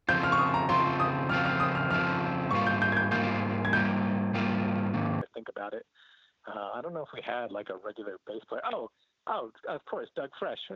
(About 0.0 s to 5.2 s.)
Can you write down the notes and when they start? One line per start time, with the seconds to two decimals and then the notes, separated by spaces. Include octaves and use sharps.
0.09 F2 C#3 F3 C4 F4 G6
0.23 F6
0.32 C#6
0.39 D#6
0.54 A#5
0.69 F2 C#3 F3 C4 F4 C6
1.00 D#6
1.29 F2 C#3 F3 C4 F4 F6
1.45 F6
1.60 D#6
1.75 F6
1.90 F2 C#3 F3 C4 F4 F6
2.51 G#2 G3 A#3 F4 C#6
2.67 G6
2.82 G6
2.92 G#6
2.97 G6
3.11 G#2 G3 A#3 F4 G6
3.65 G#6
3.72 G#2 G3 A#3 F4 G6
4.34 G#2 G3 A#3 F4
4.94 G#2 D#3 A#3